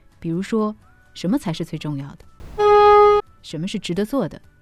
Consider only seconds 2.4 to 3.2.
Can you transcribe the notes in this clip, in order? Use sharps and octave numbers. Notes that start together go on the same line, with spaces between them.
G#4